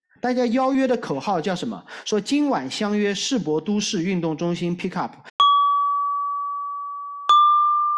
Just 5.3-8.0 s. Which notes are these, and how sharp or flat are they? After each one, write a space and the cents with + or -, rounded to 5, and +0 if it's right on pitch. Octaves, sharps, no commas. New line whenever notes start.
D6 -45
D6 +25